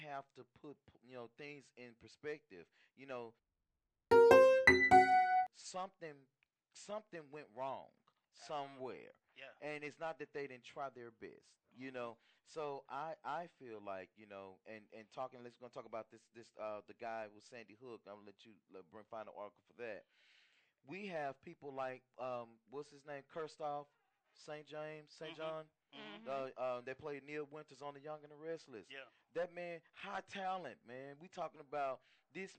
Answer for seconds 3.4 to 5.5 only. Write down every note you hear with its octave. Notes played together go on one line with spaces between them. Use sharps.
A#4
C5
B6
F#5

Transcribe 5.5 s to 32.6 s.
something something went wrong somewhere. Yeah. and it's not that they didn't try their best you know. So i i feel like you know and and talking let's gonna talk about this this uh the guy with sandy hook. I'm gonna let you let, bring find an article for that. We have people like um what's his name? Kirstoff? St james? Saint Mhm. john Mhm. uh, uh, they played Neil Winters on The Young and the Restless. Yeah. That man, high talent, man. We talking about this